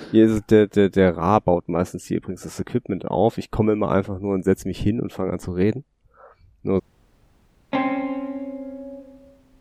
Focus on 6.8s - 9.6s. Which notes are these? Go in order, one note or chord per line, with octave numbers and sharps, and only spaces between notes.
C4 C#4